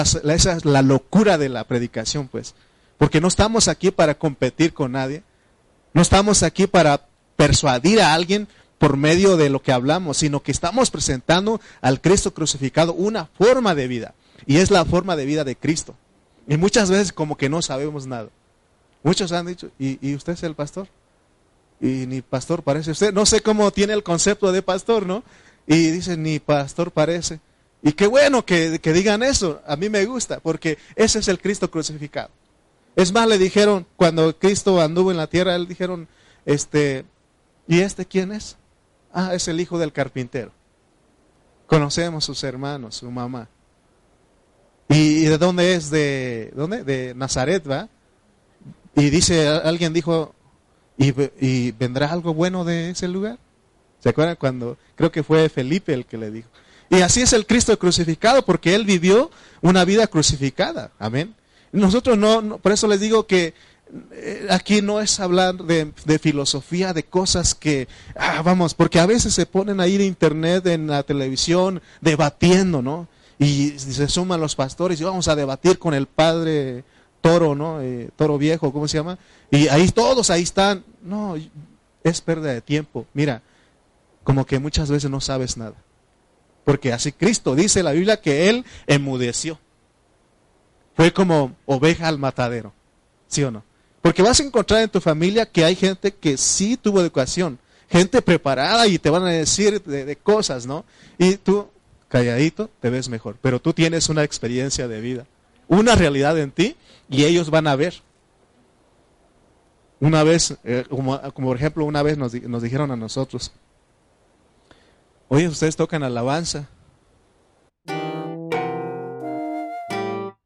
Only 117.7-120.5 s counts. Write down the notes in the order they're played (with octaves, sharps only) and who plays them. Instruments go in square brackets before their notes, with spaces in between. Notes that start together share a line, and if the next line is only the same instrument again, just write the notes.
[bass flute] D#3 [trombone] E3 [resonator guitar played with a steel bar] D4 G4
[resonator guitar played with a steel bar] C3 [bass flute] F3 [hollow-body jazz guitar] A#4 F#5
[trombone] D#4 [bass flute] F5
[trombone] A2 [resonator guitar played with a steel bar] G3 G4